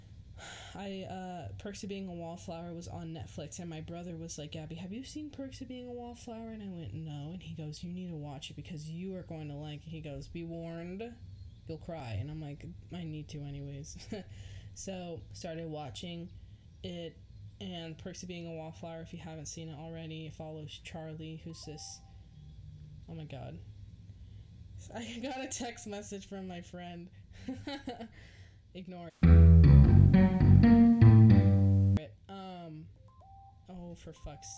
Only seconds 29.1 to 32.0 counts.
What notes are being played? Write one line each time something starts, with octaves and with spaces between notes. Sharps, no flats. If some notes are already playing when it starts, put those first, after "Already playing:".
E2
C#2
F#1
F#3
F#1
A#3
A2
G2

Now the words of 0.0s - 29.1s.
I uh, Perks of Being a Wallflower was on Netflix, and my brother was like, "Gabby, have you seen Perks of Being a Wallflower?" And I went, "No." And he goes, "You need to watch it because you are going to like." It. He goes, "Be warned, you'll cry." And I'm like, "I need to, anyways." so started watching it, and Perks of Being a Wallflower. If you haven't seen it already, it follows Charlie, who's this. Oh my god. I got a text message from my friend. Ignore